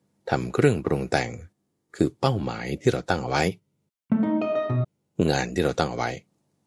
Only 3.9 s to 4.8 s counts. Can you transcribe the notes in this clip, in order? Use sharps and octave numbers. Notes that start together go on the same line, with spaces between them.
A3
D#4
D#5
D#5
B2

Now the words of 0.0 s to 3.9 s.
ทำเครื่องปรุงแต่งคือเป้าหมายที่เราตั้งเอาไว้